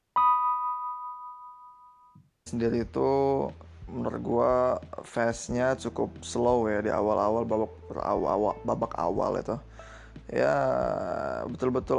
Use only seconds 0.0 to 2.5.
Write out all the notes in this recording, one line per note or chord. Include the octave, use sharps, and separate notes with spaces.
B5 D#6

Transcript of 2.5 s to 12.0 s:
sendiri itu menurut gua fastnya cukup slow ya di awal-awal babak awal babak awal itu. Ya betul-betul